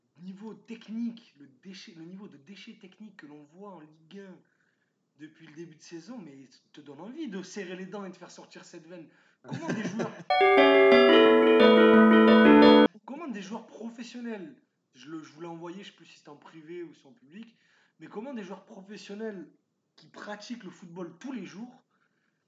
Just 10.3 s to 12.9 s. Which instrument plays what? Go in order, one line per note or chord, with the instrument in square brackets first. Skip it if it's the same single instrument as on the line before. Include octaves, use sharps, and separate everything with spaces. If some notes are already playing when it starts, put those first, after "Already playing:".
Already playing: [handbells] D5 F#5
G4
C#4 C#5 E5
G4
B3 C#5 E5
E4 A4
B3
E4 A4
A3 B4 D5
E4 A4
A3
E4 A4
A3 B4 D5
D4 F#4 A4
A3 B4 D5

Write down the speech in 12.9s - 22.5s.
comment des joueurs professionnels, je, le, je vous l'ai envoyé, je sais plus si c'était en privé ou si en public, mais comment des joueurs professionnels qui pratiquent le football tous les jours